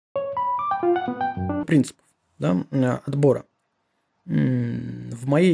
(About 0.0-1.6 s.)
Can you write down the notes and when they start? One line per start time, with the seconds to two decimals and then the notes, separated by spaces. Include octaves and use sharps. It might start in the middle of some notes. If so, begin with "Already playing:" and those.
0.16 C#5
0.37 B5
0.59 D6
0.71 G5
0.83 F4
0.96 F#5
1.08 B3
1.21 G5
1.37 F#2
1.49 D4